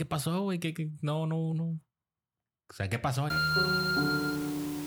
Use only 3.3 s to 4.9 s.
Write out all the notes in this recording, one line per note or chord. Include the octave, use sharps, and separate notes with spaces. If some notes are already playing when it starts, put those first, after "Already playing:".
Already playing: D#2 F6
F#3
D3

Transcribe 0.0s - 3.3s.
¿Qué pasó, güey? ¿Qué, qué? No, no, no. O sea, ¿qué pasó?